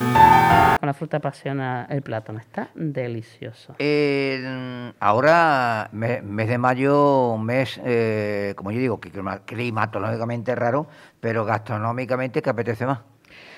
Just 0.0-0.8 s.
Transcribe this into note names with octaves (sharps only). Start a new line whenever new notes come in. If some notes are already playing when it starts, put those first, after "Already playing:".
Already playing: B2 A3
E2 A5
G5
F1 F5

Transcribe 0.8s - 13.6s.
con la fruta de pasión a- el plátano, está delicioso. Eh, ahora, me- mes de mayo, un mes, eh, como yo digo, climatológicamente raro, pero gastronómicamente que apetece más.